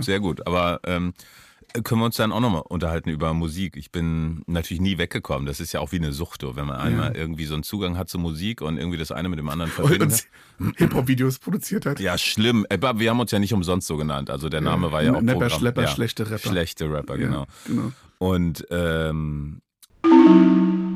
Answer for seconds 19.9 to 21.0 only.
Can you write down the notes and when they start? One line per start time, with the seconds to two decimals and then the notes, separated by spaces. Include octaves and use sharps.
20.04 E4
20.12 C4
20.19 D#4
20.26 F#3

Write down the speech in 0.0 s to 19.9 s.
sehr gut. Aber ähm, können wir uns dann auch nochmal unterhalten über Musik? Ich bin natürlich nie weggekommen. Das ist ja auch wie eine Sucht, wenn man einmal irgendwie so einen Zugang hat zur Musik und irgendwie das eine mit dem anderen verbindet. Und Hip-Hop-Videos produziert hat. Ja, schlimm. Äh, Wir haben uns ja nicht umsonst so genannt. Also der Name war ja auch Nepper, Programm. Schlepper, ja, schlechte Rapper. Schlechte Rapper, genau. Ja, genau. Und ähm,